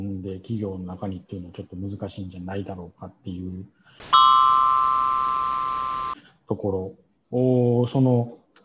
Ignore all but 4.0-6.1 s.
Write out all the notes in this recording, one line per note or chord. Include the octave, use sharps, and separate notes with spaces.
C6 D6 E6